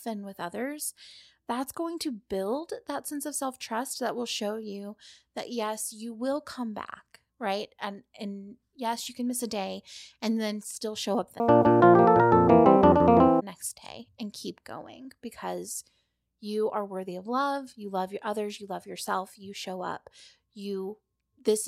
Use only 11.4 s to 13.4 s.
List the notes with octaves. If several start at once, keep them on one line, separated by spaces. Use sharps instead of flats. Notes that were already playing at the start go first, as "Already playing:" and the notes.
Already playing: A#3
A#2 D4
A#2 D4
F3 F4
A#3 G4
A4
A#2 A#4
F2 A4
E3 A#3
G3 C4
F2 D4
F2 D4
A#3
E3 C4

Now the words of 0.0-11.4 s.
and with others, that's going to build that sense of self trust that will show you that yes, you will come back, right? And and yes, you can miss a day and then still show up the